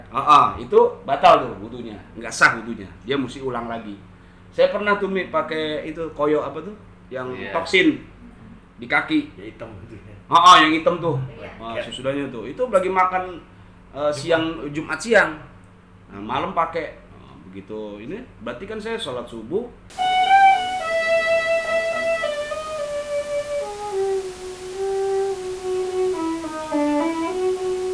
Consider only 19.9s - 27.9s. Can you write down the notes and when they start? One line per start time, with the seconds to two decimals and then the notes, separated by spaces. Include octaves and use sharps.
19.99 F#5
20.26 G5
20.55 F#5
20.83 E5
21.68 E5
21.95 E5
22.23 D5
22.51 D#5
22.79 D5
23.64 G#4
23.91 G4
24.19 F#4
24.75 G4
25.31 F#4
25.60 F#4
25.87 F#4
26.16 E4
26.43 D#4
26.71 D4
27.00 E4
27.28 F#4
27.56 F#4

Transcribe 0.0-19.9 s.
Ah, ah, itu batal tuh wudhunya, nggak sah wudhunya. Dia mesti ulang lagi. Saya pernah tuh Mi, pakai itu koyo apa tuh, yang Iya. toksin di kaki. Ya hitam ya. Ah, ah, yang hitam tuh. Iya. Ah, sesudahnya tuh. Itu lagi makan eh, siang Jumat siang. Nah, malam pakai Nah, begitu ini berarti kan saya sholat subuh